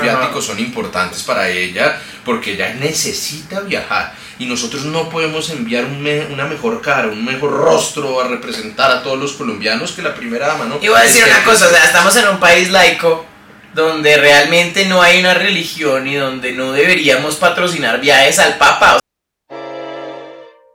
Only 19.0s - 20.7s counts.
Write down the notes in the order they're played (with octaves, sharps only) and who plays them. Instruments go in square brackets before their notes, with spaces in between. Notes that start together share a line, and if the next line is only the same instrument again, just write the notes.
[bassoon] C#3 [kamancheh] E4 [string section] A#4 C5 D5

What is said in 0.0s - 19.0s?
viáticos son importantes para ella porque ella necesita viajar y nosotros no podemos enviar un me- una mejor cara, un mejor rostro a representar a todos los colombianos que la primera dama, ¿no? Y voy a decir Es que- una cosa, o sea, estamos en un país laico donde realmente no hay una religión y donde no deberíamos patrocinar viajes al Papa, o